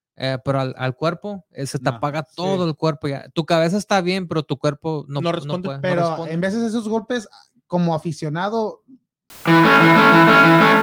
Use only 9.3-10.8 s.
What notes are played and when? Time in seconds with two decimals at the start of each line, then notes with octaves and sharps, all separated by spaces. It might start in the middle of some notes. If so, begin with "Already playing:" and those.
9.47 E3
9.64 A3 C#4
9.80 E3
9.96 A3 C#4
10.12 E3
10.27 A3 C#4
10.43 E3
10.60 A3 C#4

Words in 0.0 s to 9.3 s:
eh, pero al, al cuerpo eh, se te No, apaga sí. todo el cuerpo. Ya. Tu cabeza está bien, pero tu cuerpo no, No no responde, puede, no Pero responde. en veces esos golpes, como aficionado,